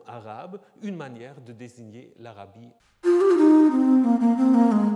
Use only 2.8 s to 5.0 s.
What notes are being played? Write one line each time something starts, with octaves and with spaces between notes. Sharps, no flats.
F4
G4
F4
D#4
C4
A#3
A#3
C4
A#3
G#3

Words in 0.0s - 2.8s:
arabes une manière de désigner l'Arabie